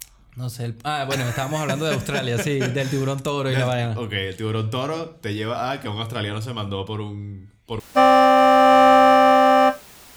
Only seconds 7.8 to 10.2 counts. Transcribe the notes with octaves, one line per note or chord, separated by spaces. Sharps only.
C4 D5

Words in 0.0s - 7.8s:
No sé. el- Ah, bueno, estábamos hablando de Australia, sí. Del tiburón toro y la vaina. Ok, el tiburón toro te lleva a que un australiano se mandó por un, por